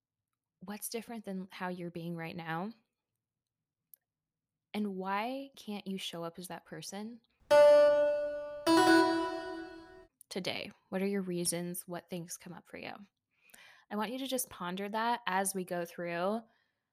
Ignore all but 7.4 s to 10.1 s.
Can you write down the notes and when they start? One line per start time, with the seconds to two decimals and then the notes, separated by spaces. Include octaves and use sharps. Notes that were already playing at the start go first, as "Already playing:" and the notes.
7.51 D4
8.67 E4
8.77 F#4
8.87 E4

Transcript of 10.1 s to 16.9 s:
today? What are your reasons? What things come up for you? I want you to just ponder that as we go through